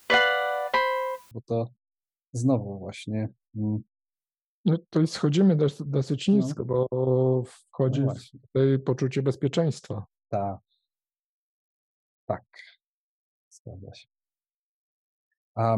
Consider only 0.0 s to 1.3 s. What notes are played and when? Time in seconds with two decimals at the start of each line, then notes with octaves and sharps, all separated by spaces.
0.10 B4 D5 F5 F#5
0.74 C5 B5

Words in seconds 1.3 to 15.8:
bo to znowu właśnie. Mm, no to schodzimy dosyć, dosyć no. nisko, bo wchodzi no w poczucie bezpieczeństwa. Tak. Tak. Zgadza się. A